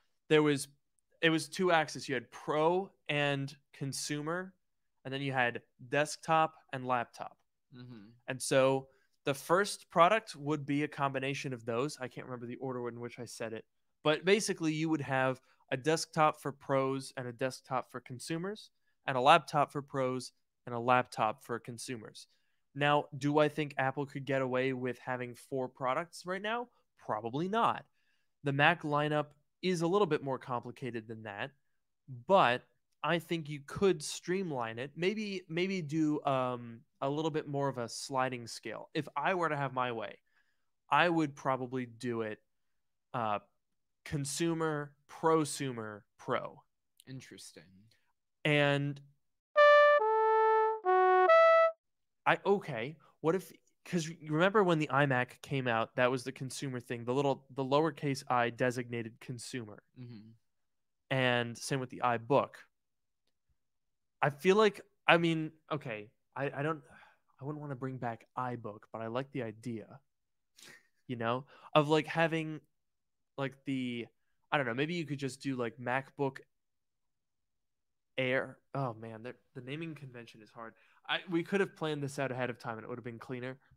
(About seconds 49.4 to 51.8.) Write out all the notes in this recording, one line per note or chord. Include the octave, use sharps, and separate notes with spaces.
D5
A4
F#4
E5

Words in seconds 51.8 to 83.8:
I okay, what if because you remember when the iMac came out, that was the consumer thing, the little the lowercase i designated consumer, Mm-hmm. and same with the iBook. I feel like I mean, okay, I, I don't I wouldn't want to bring back iBook, but I like the idea, you know, of like having like the I don't know, maybe you could just do like MacBook Air. Oh man, the, the naming convention is hard. I we could have planned this out ahead of time and it would have been cleaner,